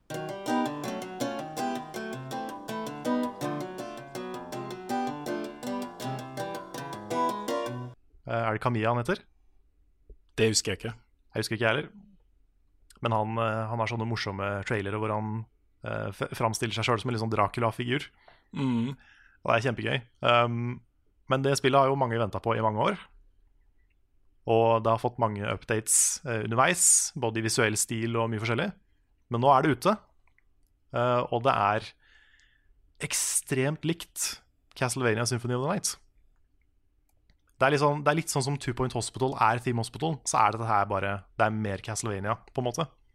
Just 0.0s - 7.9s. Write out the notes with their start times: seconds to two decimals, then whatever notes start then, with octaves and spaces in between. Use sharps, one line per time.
0.10 D#3 F#3
0.29 G3
0.46 B3 D#4 G4 A#4
0.66 D3
0.84 F#3 A3 C#4
1.02 F#3
1.20 A3 C#4 F4
1.39 D#3
1.57 G#3 B3 E4 G4
1.75 D#3
1.94 F#3 A3
2.13 C3
2.31 E3 A3 C4
2.49 G2
2.68 E3 A3
2.86 D3
3.05 G3 B3 D#4
3.23 G2
3.41 D3 F3 A3
3.60 F#3
3.78 A3 D4 F4
3.97 C#3
4.15 F#3 B3
4.34 F2
4.52 C3 F3 G#3
4.70 F#3
4.89 B3 D4 G4
5.07 D3
5.26 F3 A3 D4
5.44 D3
5.63 G3 B3
5.82 F2
6.00 C3 E3 G#3 C#4
6.19 C3
6.37 E3 G3
6.55 F#2
6.74 C#3 E3
6.93 G#2
7.10 E3 G3 B3 E4
7.29 G#3
7.48 C#4 F4 A#4 D5
7.66 B2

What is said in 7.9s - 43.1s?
Er det Kamiya han heter? Det husker jeg ikke. Jeg husker ikke jeg heller. Men han, eh, han har sånne morsomme trailere hvor han uh, framstiller seg sjøl som en litt sånn Dracula-figur. Mm. Og det er kjempegøy. Um, men det spillet har jo mange venta på i mange år. Og det har fått mange updates uh, underveis, både i visuell stil og mye forskjellig. Men nå er det ute, uh, og det er ekstremt likt Castlevania Symphony of the Night. Det er, sånn, det er litt sånn som Two Point Hospital er Theme Hospital, så er dette her bare Det er mer Castlevania, på en måte.